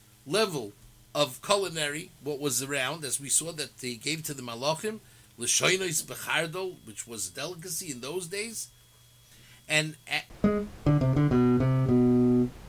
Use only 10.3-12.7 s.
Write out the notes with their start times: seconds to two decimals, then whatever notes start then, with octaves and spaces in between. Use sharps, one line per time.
10.44 G#3
10.86 D3
11.01 C3
11.16 D3
11.31 B2
11.60 C3
11.89 B2